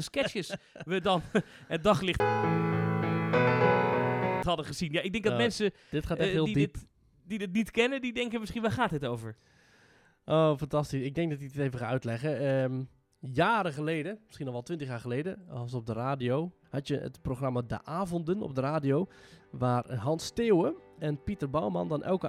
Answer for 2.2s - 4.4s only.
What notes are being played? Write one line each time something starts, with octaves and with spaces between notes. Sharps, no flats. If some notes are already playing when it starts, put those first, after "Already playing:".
Already playing: A2 G#4 B4
E3
A2
E3
B2 B4
A4
F#3 G#4 B4
B2
F#3